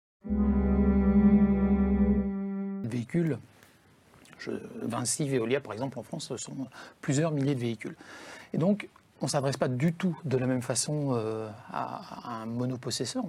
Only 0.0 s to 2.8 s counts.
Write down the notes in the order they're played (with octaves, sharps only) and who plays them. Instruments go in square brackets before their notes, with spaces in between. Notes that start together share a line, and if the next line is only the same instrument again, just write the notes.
[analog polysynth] C#2 G#3 B3 [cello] G3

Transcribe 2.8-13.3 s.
de véhicules. Je, Vinci, Veolia, par exemple, en France, ce sont plusieurs milliers de véhicules. Et donc, on ne s'adresse pas du tout de la même façon euh, à, un monopossesseur, on